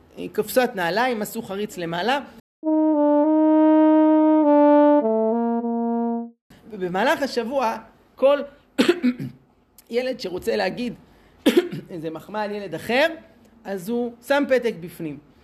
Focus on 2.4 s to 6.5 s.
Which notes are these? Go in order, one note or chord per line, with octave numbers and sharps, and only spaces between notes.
D#4
D4
D#4
D4
A3
A#3
A#3